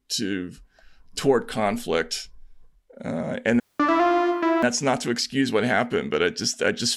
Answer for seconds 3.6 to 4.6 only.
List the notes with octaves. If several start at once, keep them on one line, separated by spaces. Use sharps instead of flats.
D4
E4
F4
E4